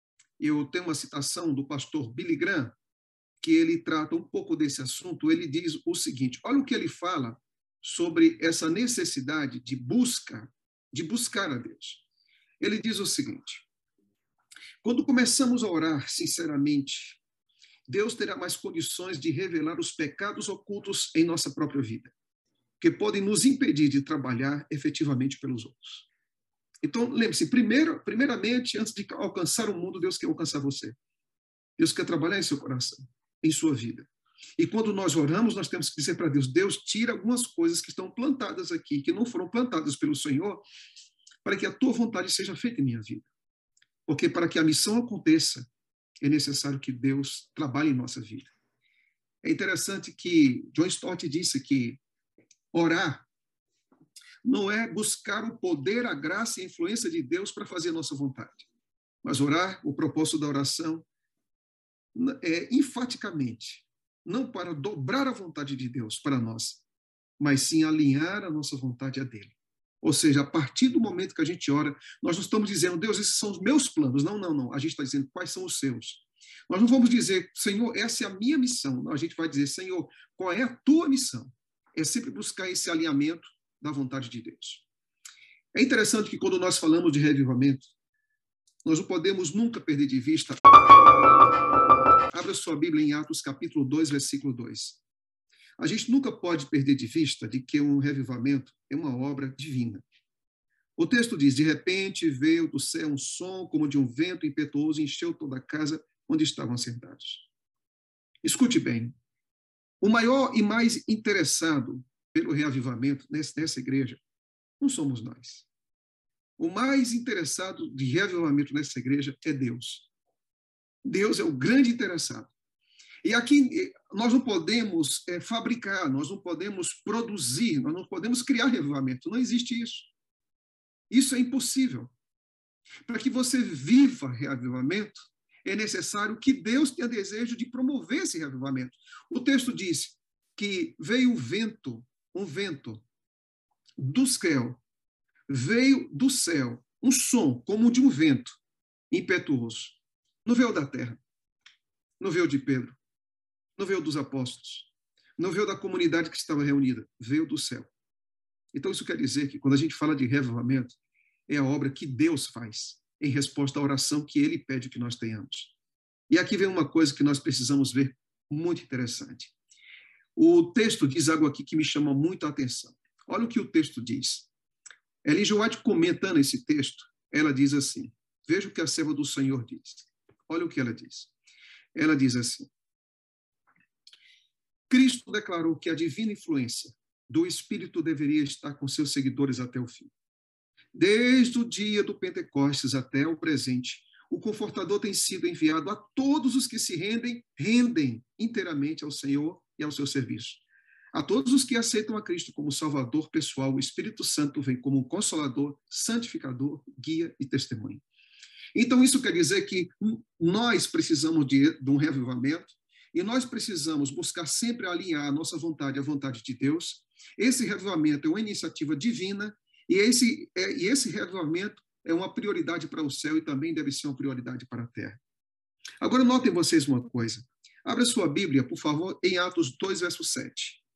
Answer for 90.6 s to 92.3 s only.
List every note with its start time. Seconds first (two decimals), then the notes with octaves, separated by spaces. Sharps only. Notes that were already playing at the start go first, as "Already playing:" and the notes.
90.65 C#6
90.73 D6
90.90 C#6
91.06 D6
91.23 E6
91.40 D6
91.73 E6
91.90 D6
92.06 E6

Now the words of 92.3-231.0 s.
Abra sua Bíblia em Atos capítulo 2, versículo 2. A gente nunca pode perder de vista de que um revivamento é uma obra divina. O texto diz: De repente veio do céu um som como de um vento impetuoso e encheu toda a casa onde estavam sentados. Escute bem: o maior e mais interessado pelo reavivamento nessa igreja não somos nós. O mais interessado de reavivamento nessa igreja é Deus. Deus é o grande interessado. E aqui nós não podemos é, fabricar, nós não podemos produzir, nós não podemos criar revivamento. Não existe isso. Isso é impossível. Para que você viva reavivamento, é necessário que Deus tenha desejo de promover esse reavivamento. O texto diz que veio o vento, um vento do céu, veio do céu um som como de um vento impetuoso. Não veio da terra, não veio de Pedro, não veio dos apóstolos, não veio da comunidade que estava reunida, veio do céu. Então, isso quer dizer que quando a gente fala de revivamento, é a obra que Deus faz em resposta à oração que ele pede que nós tenhamos. E aqui vem uma coisa que nós precisamos ver muito interessante. O texto diz algo aqui que me chama muito a atenção. Olha o que o texto diz. Ellen White comentando esse texto, ela diz assim: Veja o que a serva do Senhor diz. Olha o que ela diz. Ela diz assim: Cristo declarou que a divina influência do Espírito deveria estar com seus seguidores até o fim. Desde o dia do Pentecostes até o presente, o Confortador tem sido enviado a todos os que se rendem, rendem inteiramente ao Senhor e ao seu serviço. A todos os que aceitam a Cristo como Salvador pessoal, o Espírito Santo vem como um consolador, santificador, guia e testemunho. Então, isso quer dizer que nós precisamos de, de um revivamento, e nós precisamos buscar sempre alinhar a nossa vontade à vontade de Deus. Esse revivamento é uma iniciativa divina e esse, é, e esse revivamento é uma prioridade para o céu e também deve ser uma prioridade para a terra. Agora, notem vocês uma coisa. Abra sua Bíblia, por favor, em Atos 2, verso 7.